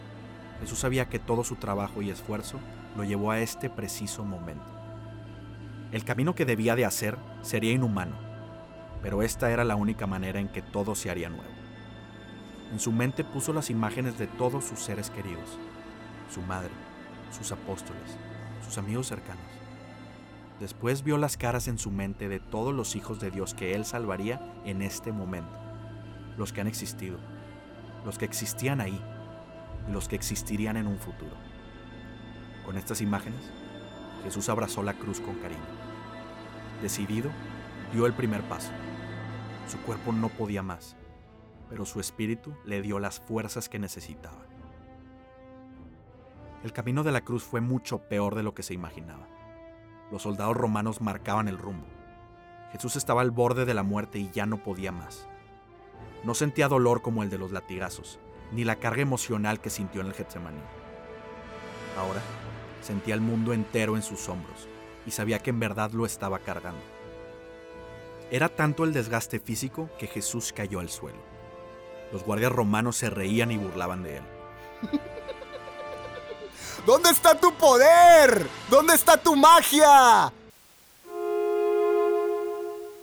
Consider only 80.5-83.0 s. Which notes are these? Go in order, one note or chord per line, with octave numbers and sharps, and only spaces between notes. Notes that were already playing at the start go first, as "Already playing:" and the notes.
F4 G#4